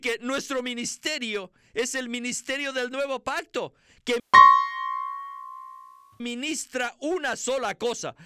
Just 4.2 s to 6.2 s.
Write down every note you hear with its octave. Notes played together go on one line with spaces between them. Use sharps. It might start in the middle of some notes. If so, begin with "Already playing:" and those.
C6 C#6 A#6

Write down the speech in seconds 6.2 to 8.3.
ministra una sola cosa,